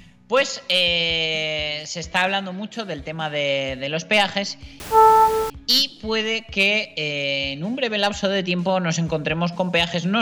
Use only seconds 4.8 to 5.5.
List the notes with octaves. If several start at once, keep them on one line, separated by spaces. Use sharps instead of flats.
A4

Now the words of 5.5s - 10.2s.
y puede que eh, en un breve lapso de tiempo nos encontremos con peajes no